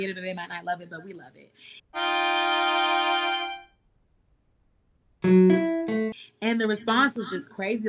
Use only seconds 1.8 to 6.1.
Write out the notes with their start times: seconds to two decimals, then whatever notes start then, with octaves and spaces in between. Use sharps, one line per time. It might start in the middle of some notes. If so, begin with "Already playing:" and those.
1.96 D#4 F4 G5
5.24 F#3
5.50 E4
5.88 A3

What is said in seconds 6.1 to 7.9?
And the response was just crazy.